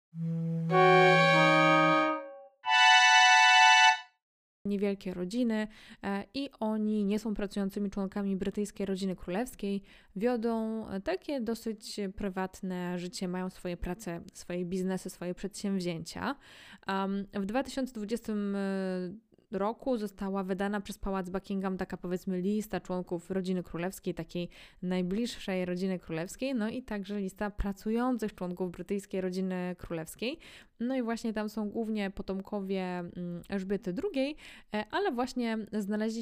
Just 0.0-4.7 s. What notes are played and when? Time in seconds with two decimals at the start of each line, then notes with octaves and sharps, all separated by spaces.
0.14 E3
0.72 F#4 C#5 G5
1.34 D#4
2.66 F#5 A5 B5